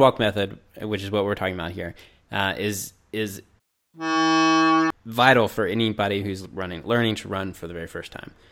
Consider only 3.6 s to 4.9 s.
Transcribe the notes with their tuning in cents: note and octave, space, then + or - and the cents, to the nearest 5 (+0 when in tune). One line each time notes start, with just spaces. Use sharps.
E3 -40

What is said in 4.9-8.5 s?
vital for anybody who's running, learning to run for the very first time.